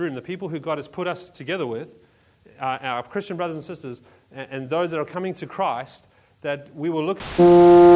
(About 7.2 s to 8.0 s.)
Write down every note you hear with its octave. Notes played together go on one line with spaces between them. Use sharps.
F3